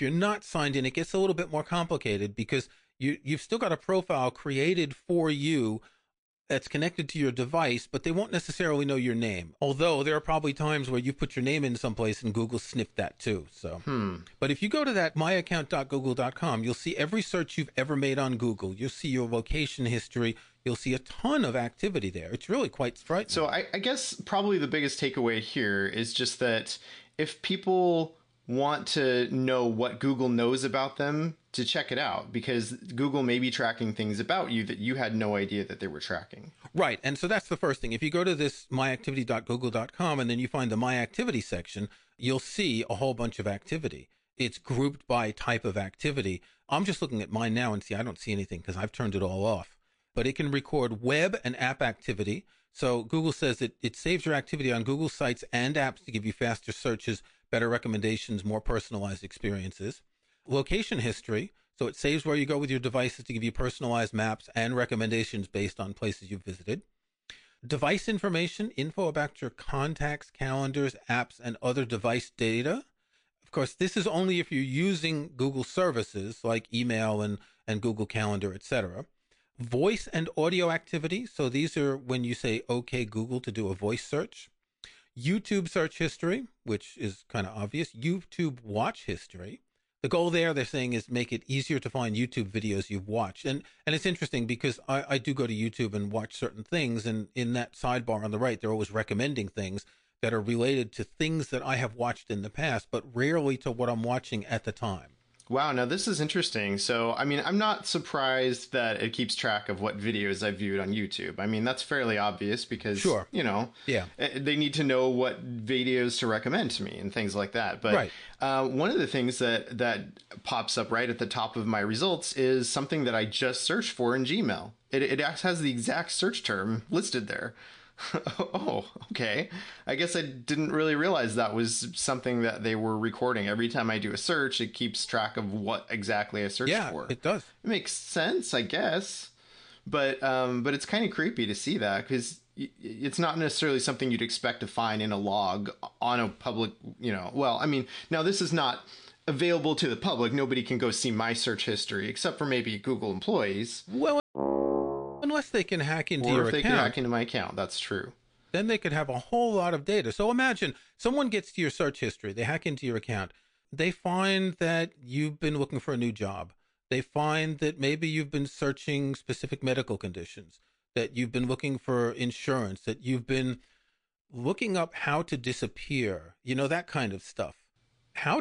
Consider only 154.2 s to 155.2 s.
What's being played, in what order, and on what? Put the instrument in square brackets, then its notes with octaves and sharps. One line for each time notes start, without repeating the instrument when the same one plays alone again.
[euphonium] C#2